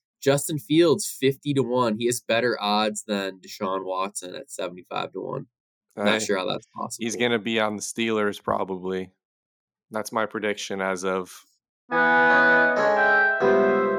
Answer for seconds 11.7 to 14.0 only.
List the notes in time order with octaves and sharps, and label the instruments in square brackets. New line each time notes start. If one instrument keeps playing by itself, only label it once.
[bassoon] E3 [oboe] B3 [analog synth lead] G#5
[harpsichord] C#4 [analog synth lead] D#5
[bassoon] G#3 [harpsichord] C#4 D4 A4
[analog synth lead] E5 [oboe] G5
[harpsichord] C#2 G3 [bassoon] B3 [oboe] C5